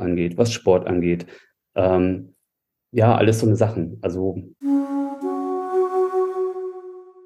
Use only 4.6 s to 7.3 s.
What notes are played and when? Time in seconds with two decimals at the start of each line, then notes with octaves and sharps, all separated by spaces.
4.63 C#4
5.23 F#4